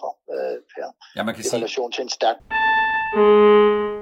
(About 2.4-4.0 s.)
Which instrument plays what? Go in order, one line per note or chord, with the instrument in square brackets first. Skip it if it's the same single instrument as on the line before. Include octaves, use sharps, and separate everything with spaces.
[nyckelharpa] A5
G#3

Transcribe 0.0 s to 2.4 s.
for, øh, Per. Ja, man kan I sige, relation til en stærk